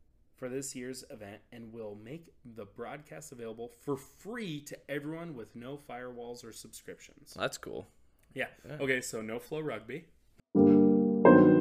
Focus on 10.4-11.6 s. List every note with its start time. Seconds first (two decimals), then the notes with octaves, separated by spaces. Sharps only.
10.55 G2 D3 G3 A#3
11.25 G2 D#3 F#3 B3 C5